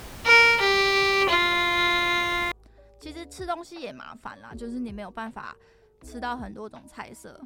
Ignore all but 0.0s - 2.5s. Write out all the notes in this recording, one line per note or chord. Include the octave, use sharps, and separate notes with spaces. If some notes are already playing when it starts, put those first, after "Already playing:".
A#4
G4
F4